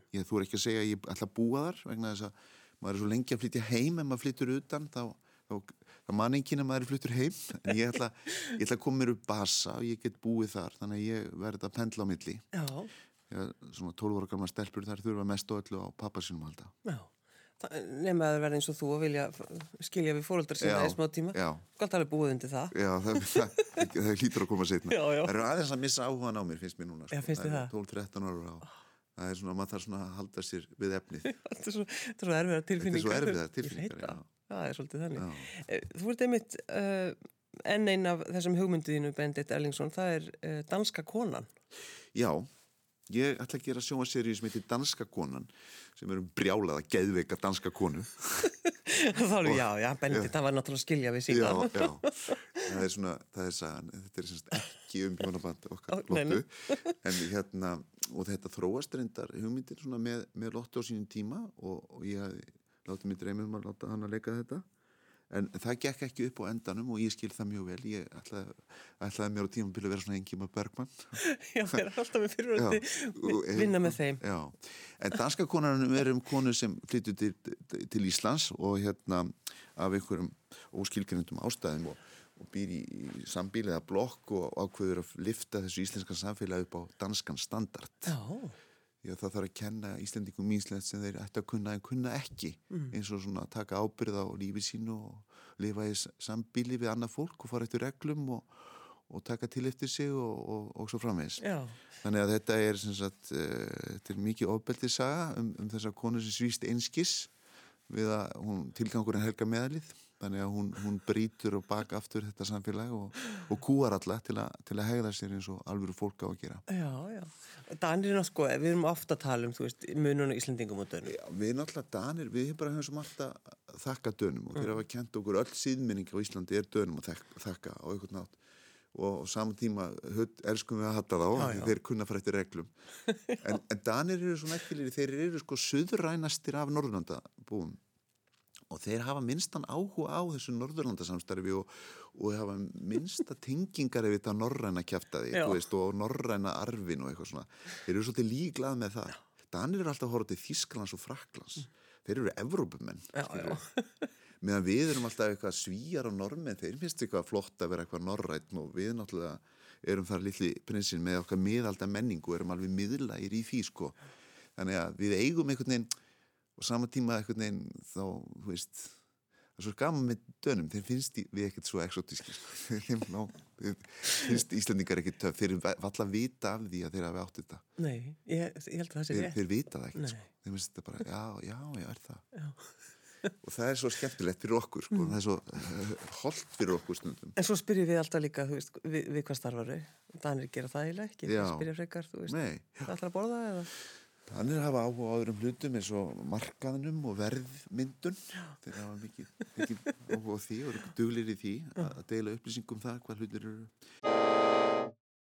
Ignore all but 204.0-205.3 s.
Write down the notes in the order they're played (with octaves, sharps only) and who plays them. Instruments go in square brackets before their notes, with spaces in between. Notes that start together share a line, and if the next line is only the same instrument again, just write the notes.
[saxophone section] A2 C3 A#3 G#4 D5 D#5